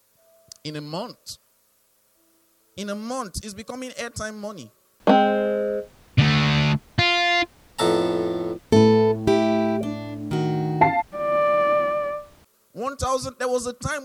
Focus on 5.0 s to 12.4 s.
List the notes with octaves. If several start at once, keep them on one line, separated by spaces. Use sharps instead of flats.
G#3 C4
D3 A3
F4
F2 A2 B3 A4 A5 A#5
A2 A4 B4
E4 G4
D4
D#3 F#4
F5 A5 C7
D5